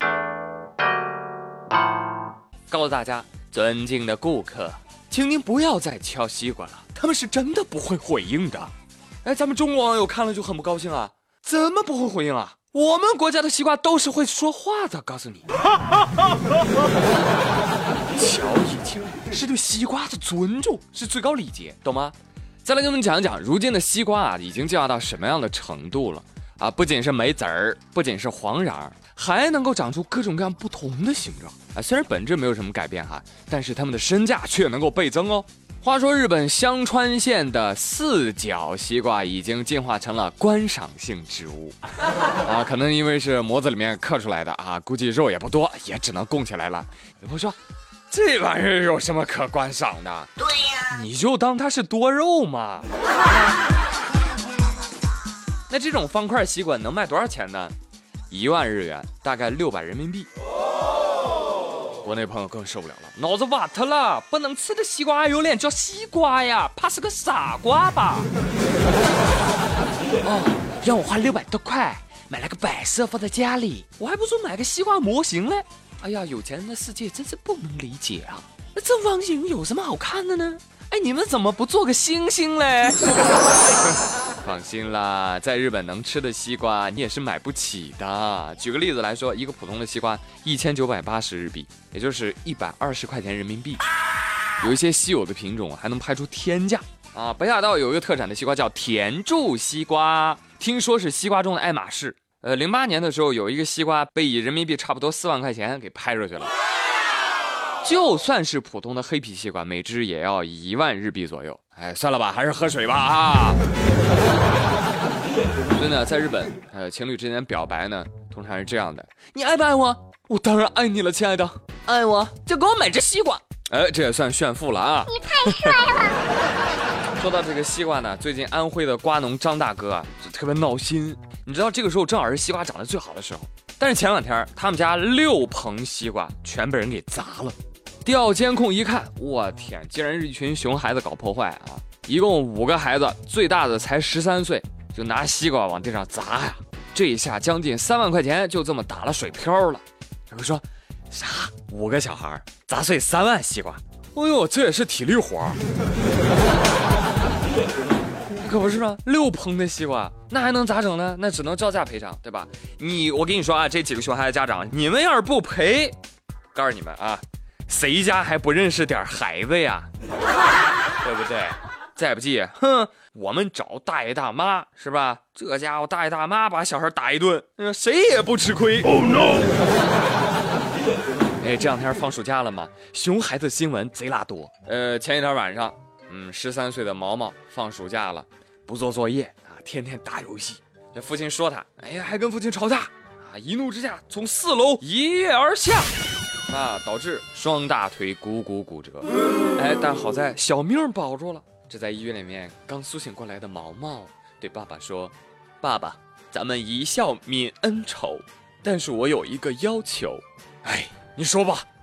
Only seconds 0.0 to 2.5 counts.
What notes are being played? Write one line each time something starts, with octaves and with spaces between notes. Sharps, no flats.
E2 A3 D4
D2 F#3 G3 A#3 D#5
A2 D#3 F3 F#5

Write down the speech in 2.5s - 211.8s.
告诉大家：尊敬的顾客，请您不要再敲西瓜了，他们是真的不会回应的。哎，咱们中国网友看了就很不高兴啊！怎么不会回应啊？我们国家的西瓜都是会说话的，告诉你。瞧一听，是对西瓜的尊重，是最高礼节，懂吗？再来给我们讲讲，如今的西瓜啊，已经进化到什么样的程度了啊？不仅是没籽儿，不仅是黄瓤，还能够长出各种各样不同的形状啊。虽然本质没有什么改变哈，但是它们的身价却能够倍增哦。话说，日本香川县的四角西瓜已经进化成了观赏性植物 啊，可能因为是模子里面刻出来的啊，估计肉也不多，也只能供起来了。有朋友说。这玩意儿有什么可观赏的？对呀，你就当它是多肉嘛。那这种方块西瓜能卖多少钱呢？一万日元，大概六百人民币。我那朋友更受不了了，脑子瓦特了，不能吃的西瓜有脸叫西瓜呀？怕是个傻瓜吧？哦，让我花六百多块买了个摆设放在家里，我还不如买个西瓜模型嘞。哎呀，有钱人的世界真是不能理解啊！那正方形有什么好看的呢？哎，你们怎么不做个星星嘞？放心啦，在日本能吃的西瓜你也是买不起的。举个例子来说，一个普通的西瓜一千九百八十日币，也就是一百二十块钱人民币。有一些稀有的品种还能拍出天价啊！北海道有一个特产的西瓜叫甜柱西瓜，听说是西瓜中的爱马仕。呃，零八年的时候，有一个西瓜被以人民币差不多四万块钱给拍出去了。就算是普通的黑皮西瓜，每只也要一万日币左右。哎，算了吧，还是喝水吧啊！所以呢，在日本，呃，情侣之间表白呢，通常是这样的：你爱不爱我？我当然爱你了，亲爱的。爱我就给我买只西瓜。哎，这也算炫富了啊！你太帅了。说到这个西瓜呢，最近安徽的瓜农张大哥啊，就特别闹心。你知道这个时候正好是西瓜长得最好的时候，但是前两天他们家六棚西瓜全被人给砸了。调监控一看，我天，竟然是一群熊孩子搞破坏啊！一共五个孩子，最大的才十三岁，就拿西瓜往地上砸呀！这一下将近三万块钱就这么打了水漂了。有人说，啥？五个小孩砸碎三万西瓜？哎呦，这也是体力活。可不是吗？六棚的西瓜，那还能咋整呢？那只能照价赔偿，对吧？你，我跟你说啊，这几个熊孩子家长，你们要是不赔，告诉你们啊，谁家还不认识点孩子呀？对不对？再不济，哼，我们找大爷大妈是吧？这家伙大爷大妈把小孩打一顿，谁也不吃亏。Oh no！哎，这两天放暑假了嘛，熊孩子新闻贼拉多。呃，前一天晚上。嗯，十三岁的毛毛放暑假了，不做作业啊，天天打游戏。这父亲说他，哎呀，还跟父亲吵架啊，一怒之下从四楼一跃而下，啊，导致双大腿股骨骨折。哎，但好在小命保住了。这在医院里面刚苏醒过来的毛毛对爸爸说：“爸爸，咱们一笑泯恩仇。但是我有一个要求，哎，你说吧，